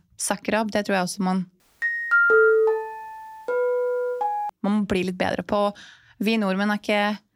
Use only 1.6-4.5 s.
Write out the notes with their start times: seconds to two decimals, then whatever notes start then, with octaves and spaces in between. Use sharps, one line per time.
1.82 A#6
2.11 F6
2.30 A4
2.67 A5
3.48 B4
4.21 G#5